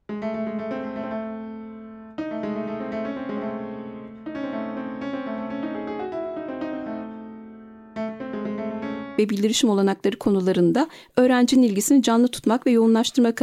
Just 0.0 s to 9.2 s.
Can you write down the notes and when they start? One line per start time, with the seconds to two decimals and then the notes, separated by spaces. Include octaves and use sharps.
0.09 G#3
0.22 A3
0.34 A3
0.47 G#3
0.59 A3
0.71 C4
0.83 A3
0.96 A3
1.04 C4
1.11 A3
2.18 D#4
2.31 A3
2.43 G#3
2.55 A3
2.67 A3
2.80 C4
2.92 A3
3.05 C#4
3.16 C4
3.29 G#3
3.37 C4
3.41 A3
4.26 D#4
4.35 C#4
4.43 C4
4.52 A3
4.77 C4
5.01 C#4
5.13 C4
5.26 A3
5.38 A3
5.50 C#4
5.63 D#4
5.75 G#4
5.87 G#4
5.99 F#4
6.12 E4
6.25 E4
6.36 D#4
6.48 C4
6.61 D#4
6.73 C4
6.86 A3
7.96 A3
8.08 A3
8.20 C4
8.33 G#3
8.45 G#3
8.58 A3
8.70 A3
8.82 C#4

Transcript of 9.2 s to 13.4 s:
ve bildirişim olanakları konularında öğrencinin ilgisini canlı tutmak ve yoğunlaştırmak